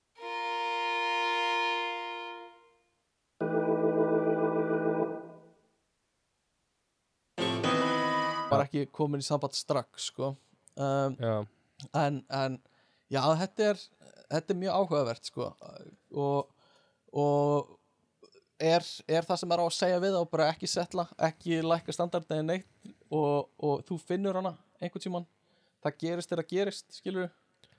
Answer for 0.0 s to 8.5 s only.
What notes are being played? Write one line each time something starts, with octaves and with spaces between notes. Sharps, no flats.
F4 A#4
E3 A3 D#4 G4 B4
A2 C3 F3 C#6
D#3 E3 B3 C4 B4 D#5
B5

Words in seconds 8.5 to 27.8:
var ekki komin í samband strax sko. Um, já, en, en já, þetta er þetta er mjög áhugavert sko. Og, og er, er það sem er á að segja við og bara ekki setla, ekki lækka standard eða neitt og, og þú finnur hana einhvern tímann. Það gerist þegar það gerist, skilur